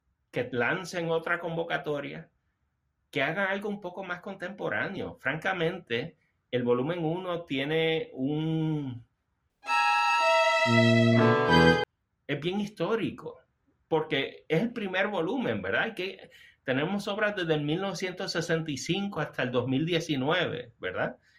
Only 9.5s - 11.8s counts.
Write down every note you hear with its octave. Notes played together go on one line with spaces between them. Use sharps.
G#5 A#5 E6
E5
A#2
B2 D3 B3
E2 G#4 B4 G6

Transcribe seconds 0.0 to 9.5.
que lancen otra convocatoria que hagan algo un poco más contemporáneo. Francamente, el volumen 1 tiene un...